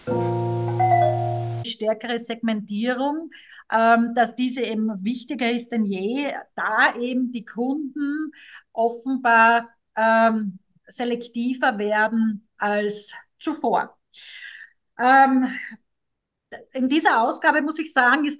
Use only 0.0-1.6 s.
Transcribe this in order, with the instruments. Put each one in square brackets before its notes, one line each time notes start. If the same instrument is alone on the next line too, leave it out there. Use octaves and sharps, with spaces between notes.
[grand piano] A#2 F3 A#3 [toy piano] B4
[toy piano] G#5
F#5
F5
D#5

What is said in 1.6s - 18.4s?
stärkere Segmentierung, ähm, dass diese eben wichtiger ist denn je, da eben die Kunden offenbar ähm, selektiver werden als zuvor. Ähm, in dieser Ausgabe muss ich sagen, ist